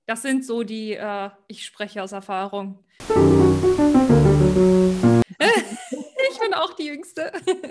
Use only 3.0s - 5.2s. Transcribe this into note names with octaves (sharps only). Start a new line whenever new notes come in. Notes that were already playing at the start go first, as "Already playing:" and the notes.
A4
F#2 D#3 G4
G4
F#4
F#4
D4
C4
D2 D3 A#3
G3
F#3
F#3
A#2